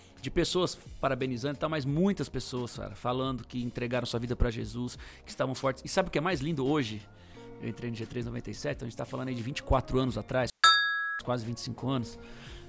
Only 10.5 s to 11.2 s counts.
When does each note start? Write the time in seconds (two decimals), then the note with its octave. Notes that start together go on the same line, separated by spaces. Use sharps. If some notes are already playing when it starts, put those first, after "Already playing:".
10.64 E6 G#6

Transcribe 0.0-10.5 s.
de pessoas parabenizando e tal, mas muitas pessoas, cara, falando que entregaram sua vida pra Jesus, que estavam fortes. E sabe o que é mais lindo hoje? Eu entrei no G3 97, então a gente tá falando aí de 24 anos atrás,